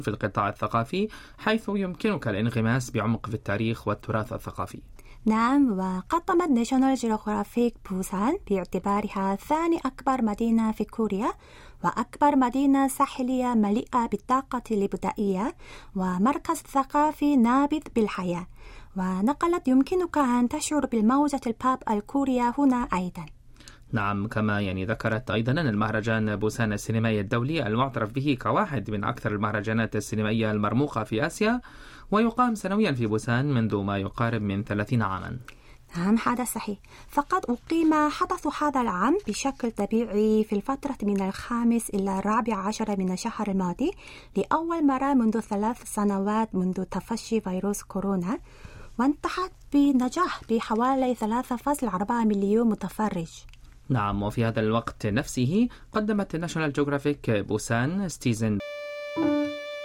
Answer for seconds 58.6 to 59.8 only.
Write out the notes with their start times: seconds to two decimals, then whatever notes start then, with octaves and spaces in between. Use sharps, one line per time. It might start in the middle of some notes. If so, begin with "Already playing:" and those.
Already playing: D5
59.16 E4
59.22 D4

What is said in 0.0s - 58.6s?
في القطاع الثقافي حيث يمكنك الانغماس بعمق في التاريخ والتراث الثقافي. نعم وقدمت ناشونال جيوغرافيك بوسان باعتبارها ثاني أكبر مدينة في كوريا وأكبر مدينة ساحلية مليئة بالطاقة الإبداعية ومركز ثقافي نابض بالحياة. ونقلت يمكنك أن تشعر بالموجة البوب الكورية هنا أيضا. نعم كما يعني ذكرت أيضا أن المهرجان بوسان السينمائي الدولي المعترف به كواحد من أكثر المهرجانات السينمائية المرموقة في آسيا ويقام سنويا في بوسان منذ ما يقارب من 30 عاما. نعم هذا صحيح. فقد أقيم حدث هذا العام بشكل طبيعي في الفترة من الخامس إلى الرابع عشر من الشهر الماضي لأول مرة منذ ثلاث سنوات منذ تفشي فيروس كورونا. وانتهت بنجاح بحوالي 3.4 مليون متفرج. نعم وفي هذا الوقت نفسه قدمت ناشونال جيوغرافيك بوسان ستيزن